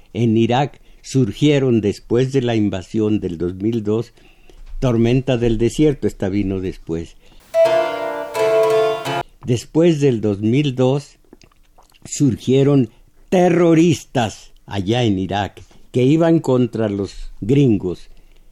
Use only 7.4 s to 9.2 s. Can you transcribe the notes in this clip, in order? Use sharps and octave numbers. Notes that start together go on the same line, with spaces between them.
E4
E3 A#3 D4 F4
D3 F3 A3 E4
E4
F4
C#3 F3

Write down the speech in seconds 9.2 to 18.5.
Después del 2002 surgieron terroristas allá en Irak que iban contra los gringos.